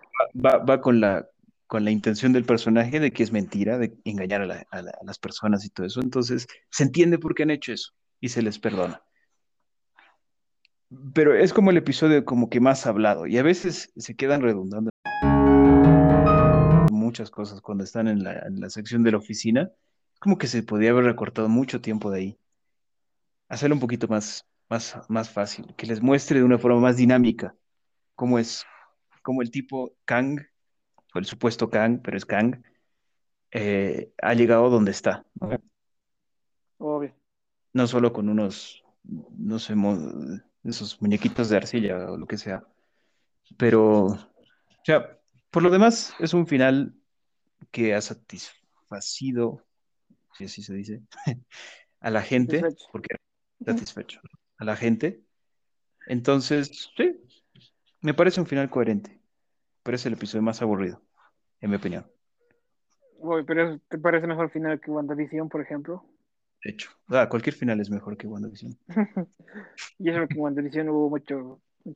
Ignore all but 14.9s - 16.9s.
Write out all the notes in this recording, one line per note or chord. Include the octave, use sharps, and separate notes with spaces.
G#5
C#2
F#5
D#2
D#3
G1
D#6
B2
C6
E3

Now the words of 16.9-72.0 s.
en muchas cosas cuando están en la, en la sección de la oficina. Como que se podía haber recortado mucho tiempo de ahí. Hacerlo un poquito más, más, más fácil, que les muestre de una forma más dinámica cómo es, cómo el tipo Kang, o el supuesto Kang, pero es Kang, eh, ha llegado donde está, ¿no? obvio. No solo con unos, no sé, esos muñequitos de arcilla o lo que sea, pero, o sea, por lo demás es un final que ha satisfacido, si así se dice, a la gente, Satisfecho. porque satisfecho, a la gente. Entonces, sí, me parece un final coherente, pero es el episodio más aburrido, en mi opinión. Uy, pero ¿te parece mejor final que WandaVision, por ejemplo? De hecho, ah, cualquier final es mejor que WandaVision. y eso que en WandaVision hubo mucho,